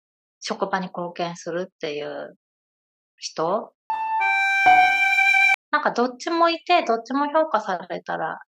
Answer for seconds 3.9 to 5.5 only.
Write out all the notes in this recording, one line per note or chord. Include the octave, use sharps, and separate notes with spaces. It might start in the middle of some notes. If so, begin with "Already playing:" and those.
Already playing: A5
G5
F#5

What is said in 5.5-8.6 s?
なんかどっちもいて、どっちも評価されたら